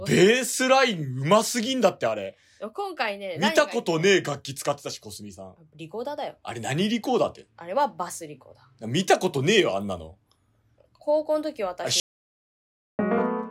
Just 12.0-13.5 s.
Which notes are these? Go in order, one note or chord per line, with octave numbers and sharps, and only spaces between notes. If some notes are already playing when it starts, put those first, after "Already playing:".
F#3 G#3
A#3
A3 B3